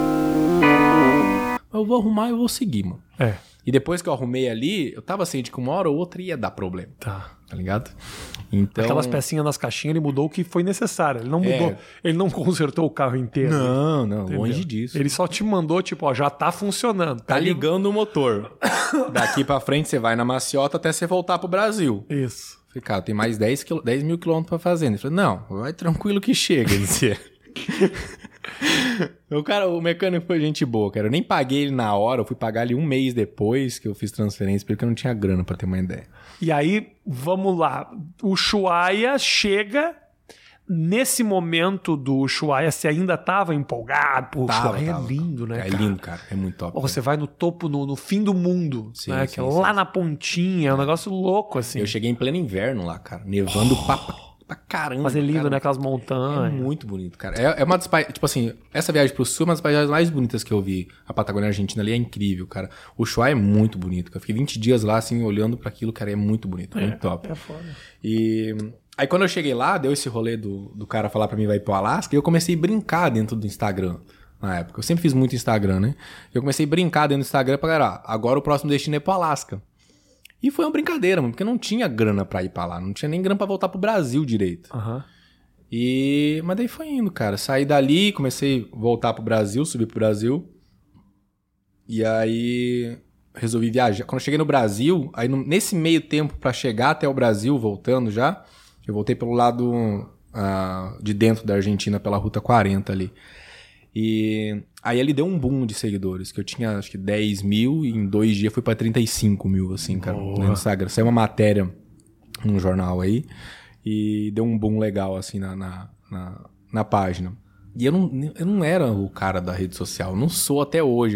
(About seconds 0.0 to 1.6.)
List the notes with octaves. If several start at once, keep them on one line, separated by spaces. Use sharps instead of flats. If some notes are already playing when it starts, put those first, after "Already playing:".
Already playing: D#3 C4 F4
D#3
F3
D3 B3 D#4 B4 D5
D3
D#3
C3
D3
G2